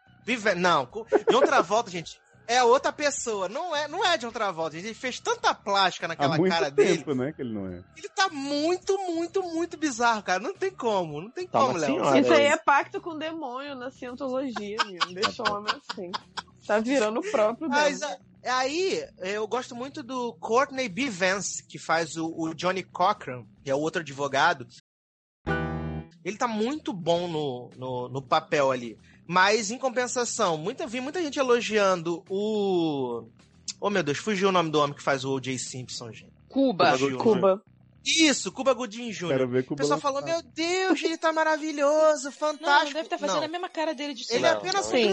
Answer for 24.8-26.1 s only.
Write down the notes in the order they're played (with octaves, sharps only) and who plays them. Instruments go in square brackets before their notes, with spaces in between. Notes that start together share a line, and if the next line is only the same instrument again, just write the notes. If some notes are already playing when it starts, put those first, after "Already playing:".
[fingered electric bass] D#2 [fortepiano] E3 G4 F#6